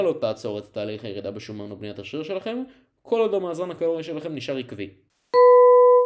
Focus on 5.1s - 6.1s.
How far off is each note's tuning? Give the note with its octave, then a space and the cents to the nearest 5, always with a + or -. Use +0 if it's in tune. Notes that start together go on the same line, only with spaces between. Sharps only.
B4 -5 B5 +30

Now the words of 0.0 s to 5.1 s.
לא תעצור את תהליך הירידה בשומן ובניית השריר שלכם, כל עוד המאזן הקלורי שלכם נשאר עקבי.